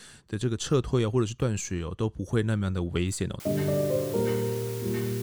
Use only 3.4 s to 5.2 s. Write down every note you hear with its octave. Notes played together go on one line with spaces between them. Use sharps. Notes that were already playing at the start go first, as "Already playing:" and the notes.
G2 D3 G3 D#5
D5
C5
A#2 G3 A#4
A#2 G3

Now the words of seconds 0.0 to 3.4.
的这个撤退啊，或者是断水哦，都不会那么样的危险哦。